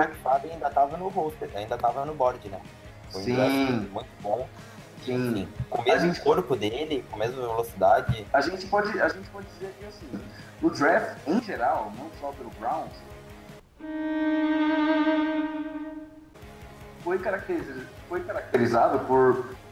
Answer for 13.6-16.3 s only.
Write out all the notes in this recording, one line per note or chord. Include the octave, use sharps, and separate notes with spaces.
D4 D#4